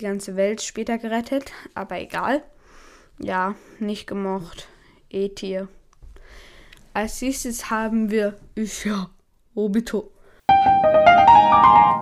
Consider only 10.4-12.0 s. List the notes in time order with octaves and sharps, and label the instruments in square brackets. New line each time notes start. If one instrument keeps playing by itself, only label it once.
[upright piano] G5
G5
D#5
D#5
F5
G5
A#5
G#5
D6
C6
A#5